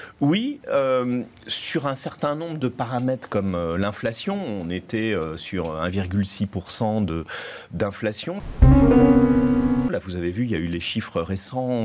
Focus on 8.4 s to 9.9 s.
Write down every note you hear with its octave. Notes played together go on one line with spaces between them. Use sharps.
C#3 C4
C#4
A#3
B3
C#4